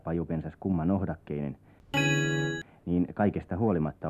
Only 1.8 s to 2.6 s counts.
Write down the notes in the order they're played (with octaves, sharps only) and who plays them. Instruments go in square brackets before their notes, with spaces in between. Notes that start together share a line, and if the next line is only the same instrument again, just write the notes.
[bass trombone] E2 [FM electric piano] D3 [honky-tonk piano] C#4 D#7 [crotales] G#6 F#7